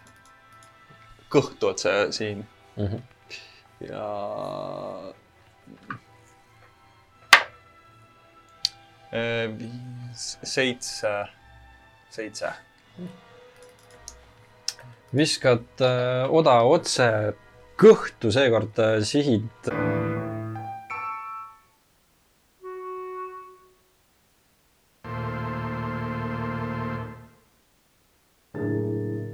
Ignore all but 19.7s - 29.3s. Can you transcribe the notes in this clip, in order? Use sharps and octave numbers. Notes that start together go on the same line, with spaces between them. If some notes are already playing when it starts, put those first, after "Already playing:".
D#2 A2 E3 D4 B4
A2
G5
A5 C#6 E6 C#7 D7
F#4
D#2 A#2 A3 C5
F#1 A2 D4 G#4 A#4 A6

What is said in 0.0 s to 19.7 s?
kõht otse siin mhm. ja. viis, seitse, seitse. Viskad äh, oda otse kõhtu, seekord äh, sihid